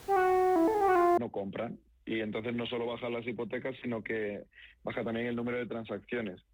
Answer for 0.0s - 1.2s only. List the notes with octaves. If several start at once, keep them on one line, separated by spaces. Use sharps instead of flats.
G4
F#4
E4
A4
G#4
G4
F#4
F4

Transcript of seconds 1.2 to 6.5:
No compran y entonces no solo bajan las hipotecas, sino que baja también el número de transacciones.